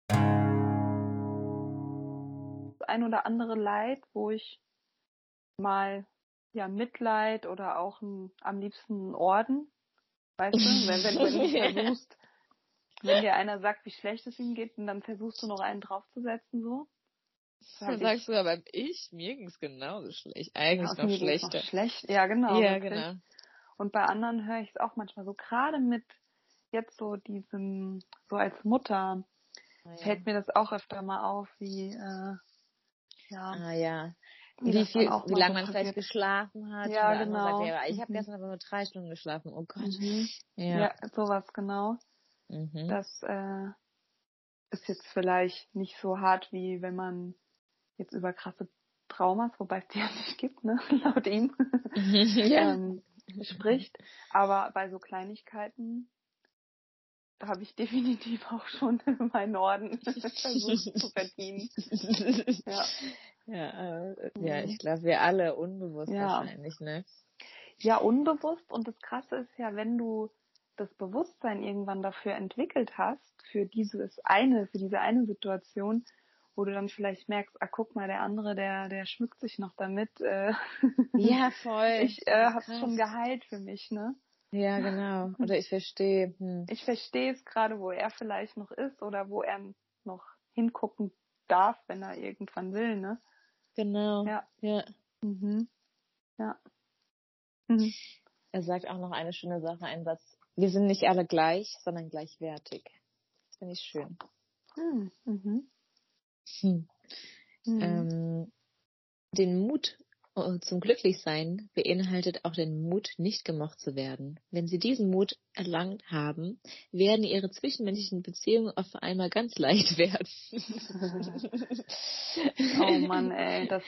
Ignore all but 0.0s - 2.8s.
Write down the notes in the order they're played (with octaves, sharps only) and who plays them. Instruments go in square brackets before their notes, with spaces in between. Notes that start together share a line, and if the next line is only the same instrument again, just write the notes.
[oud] G#2 C#3